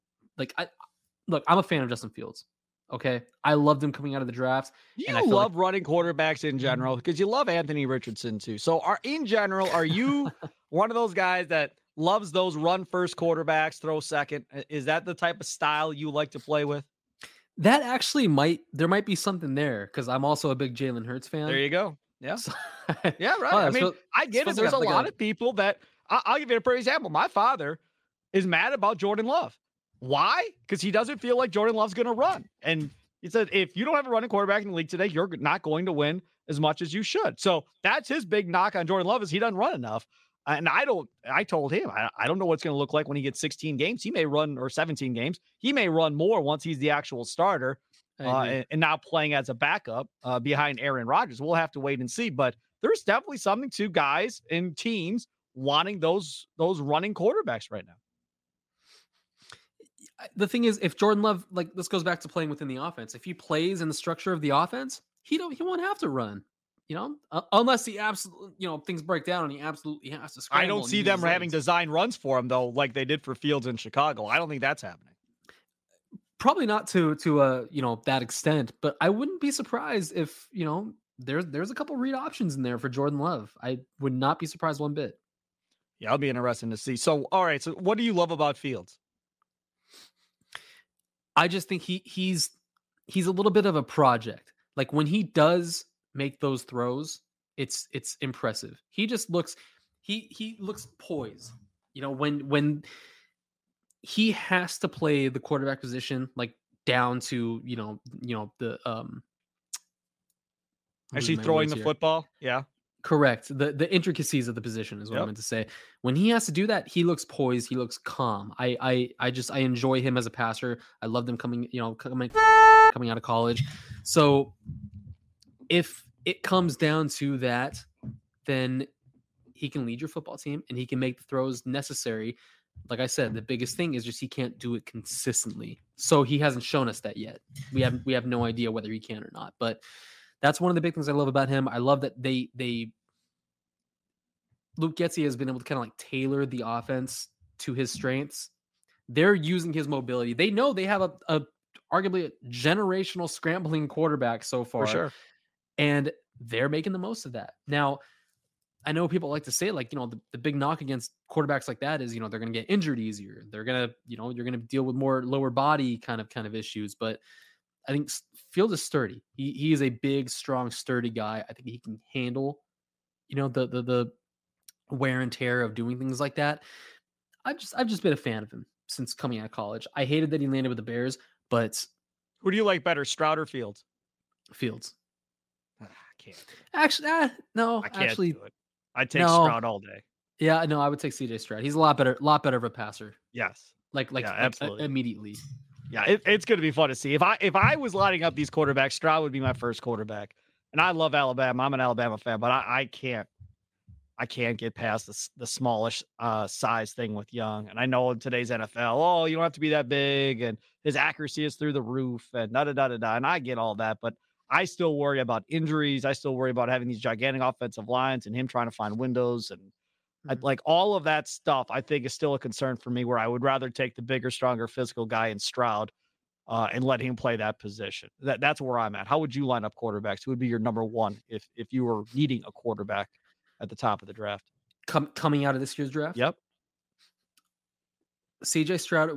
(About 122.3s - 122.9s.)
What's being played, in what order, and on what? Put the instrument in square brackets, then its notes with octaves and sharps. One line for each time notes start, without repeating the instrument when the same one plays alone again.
[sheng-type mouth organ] A4